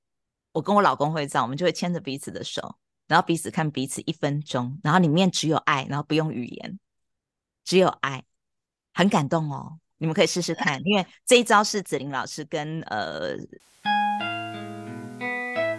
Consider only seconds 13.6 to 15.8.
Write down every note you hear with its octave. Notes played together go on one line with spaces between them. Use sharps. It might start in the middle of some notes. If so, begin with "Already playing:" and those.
G#3 G#5
A2 F5
G#3
B2
B3
A2 E5